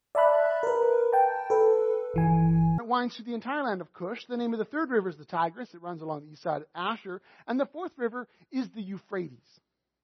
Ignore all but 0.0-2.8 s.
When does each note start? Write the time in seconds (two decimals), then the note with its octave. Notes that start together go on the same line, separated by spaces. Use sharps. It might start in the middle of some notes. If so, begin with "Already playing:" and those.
0.15 D5 E5 A5 B5 F#6
0.63 A#4 B4
1.13 G5 A5
1.50 A4 B4
2.14 G1 E3 G#5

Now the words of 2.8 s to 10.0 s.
It winds through the entire land of Cush. The name of the third river is the Tigris. It runs along the east side of Ashur. And the fourth river is the Euphrates.